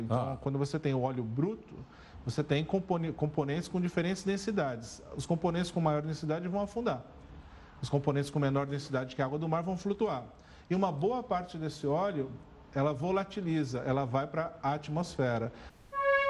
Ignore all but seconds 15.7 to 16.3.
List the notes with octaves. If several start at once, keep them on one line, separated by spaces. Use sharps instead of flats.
C#5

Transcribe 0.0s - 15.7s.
Então, ah. quando você tem o óleo bruto, você tem componentes com diferentes densidades. Os componentes com maior densidade vão afundar. Os componentes com menor densidade que a água do mar vão flutuar. E uma boa parte desse óleo ela volatiliza, ela vai para a atmosfera.